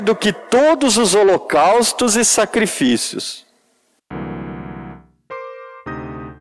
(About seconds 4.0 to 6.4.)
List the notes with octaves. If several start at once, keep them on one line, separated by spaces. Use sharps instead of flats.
C2 D3 E3 F#3 A#3
A#4 C5 C6 D6 C7
D2 C3 D#4 D#6 G6 A#6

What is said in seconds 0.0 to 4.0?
do que todos os holocaustos e sacrifícios.